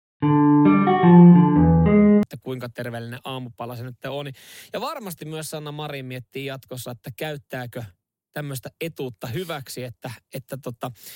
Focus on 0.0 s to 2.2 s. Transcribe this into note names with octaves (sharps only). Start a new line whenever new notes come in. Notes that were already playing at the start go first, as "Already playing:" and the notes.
D3
G3
F#4
F3
D3
E2
G#3